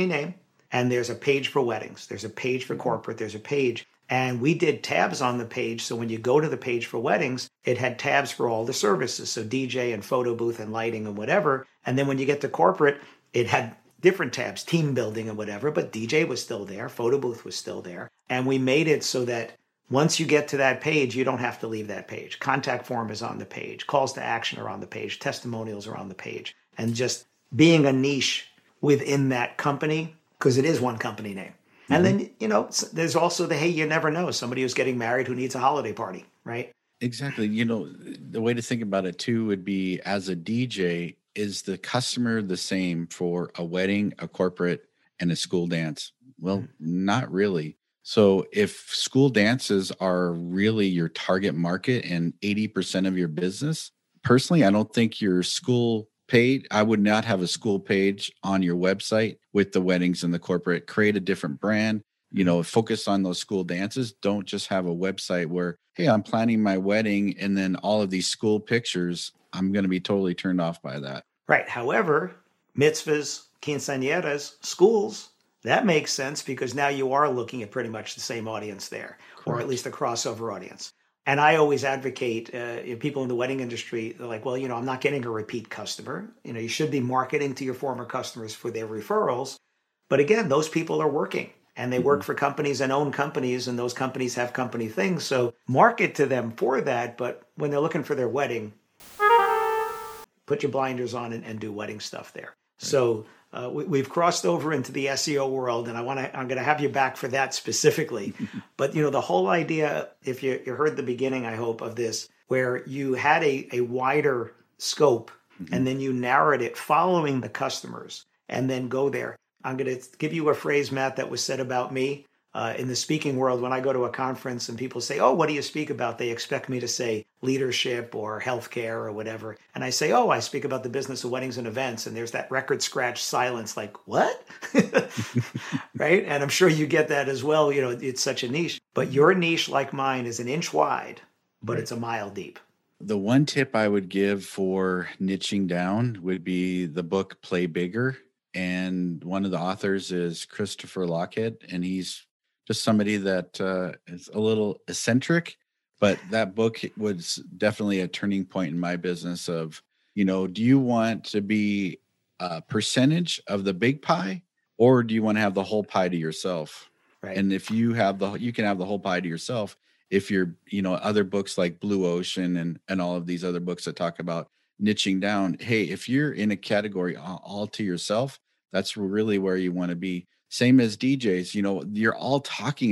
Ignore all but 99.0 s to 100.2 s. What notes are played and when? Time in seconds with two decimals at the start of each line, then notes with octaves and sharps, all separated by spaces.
99.21 G#4
99.30 A#4
99.39 G4
99.47 A4